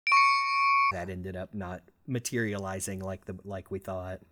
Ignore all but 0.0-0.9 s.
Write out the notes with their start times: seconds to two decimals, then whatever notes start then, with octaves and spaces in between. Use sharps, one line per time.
0.07 D7
0.12 C#6
0.17 C#7